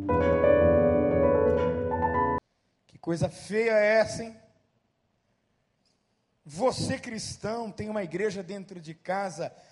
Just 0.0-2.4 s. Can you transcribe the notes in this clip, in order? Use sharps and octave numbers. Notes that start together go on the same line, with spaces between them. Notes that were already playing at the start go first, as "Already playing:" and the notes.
Already playing: G2
E2 B4
C#5
E2
C#5
D3 D5
E2
E2
D3
E2 C#5
B4
E2
A4
E2 B4
B4
E2
B4
E2
A5
E2
A5
C#3 B5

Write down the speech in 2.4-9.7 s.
que coisa feia é essa, hein? Você cristão tem uma igreja dentro de casa